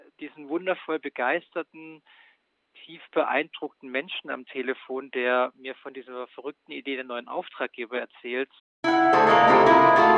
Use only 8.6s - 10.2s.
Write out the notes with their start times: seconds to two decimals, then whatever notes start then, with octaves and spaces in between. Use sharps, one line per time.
8.84 E4 F#5
9.13 D3 A3 G#4 A4 C5
9.27 A2 G#3 A#3 A#5
9.47 A3 C4 E4 F4 G4 A4
9.66 G#3 E4 F4 A#4
9.96 A3 F4 F#4 G#4 A4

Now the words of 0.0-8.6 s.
diesen wundervoll begeisterten, tief beeindruckten Menschen am Telefon, der mir von dieser verrückten Idee der neuen Auftraggeber erzählt